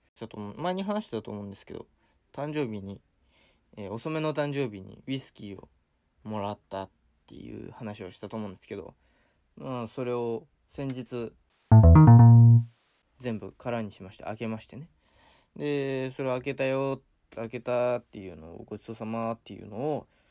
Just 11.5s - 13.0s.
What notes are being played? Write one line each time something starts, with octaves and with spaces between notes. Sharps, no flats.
A2
E2
D#3
A#2
A#2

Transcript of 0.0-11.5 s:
ちょっと前に話したと思うんですけど誕生日に、えー遅めの誕生日にウイスキーをもらったっていう話をしたと思うんですけどまあそれを先日